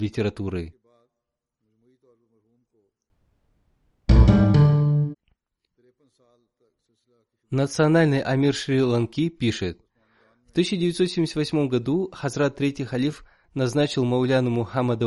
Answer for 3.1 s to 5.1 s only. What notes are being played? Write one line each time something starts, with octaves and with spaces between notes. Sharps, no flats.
A#1 A2
G#2 G3
D3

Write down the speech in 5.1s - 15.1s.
Национальный амир Шри-Ланки пишет, в 1978 году Хазрат Третий Халиф назначил Мауляну Мухаммада